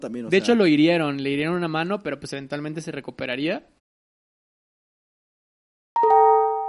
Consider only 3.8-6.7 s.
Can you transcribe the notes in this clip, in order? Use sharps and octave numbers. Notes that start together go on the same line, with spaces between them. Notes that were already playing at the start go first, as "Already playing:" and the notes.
A#5
A4
G5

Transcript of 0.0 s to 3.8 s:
También, o De sea, hecho, lo hirieron, le hirieron una mano, pero pues eventualmente se recuperaría.